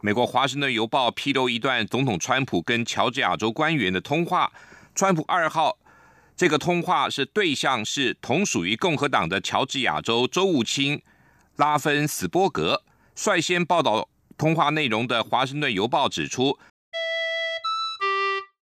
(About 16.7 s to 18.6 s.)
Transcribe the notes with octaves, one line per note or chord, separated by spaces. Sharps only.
E5
E6
G4